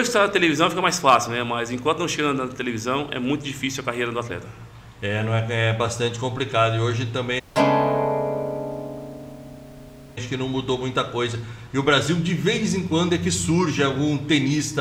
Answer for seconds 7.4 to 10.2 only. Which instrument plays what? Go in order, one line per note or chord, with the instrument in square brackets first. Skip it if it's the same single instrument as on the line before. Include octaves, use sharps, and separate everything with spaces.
[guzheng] C#3 G#3 A3 B3 D4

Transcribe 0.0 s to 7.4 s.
que está na televisão fica mais fácil, né? Mas enquanto não chega na televisão, é muito difícil a carreira do atleta. É, não é, é bastante complicado. E hoje também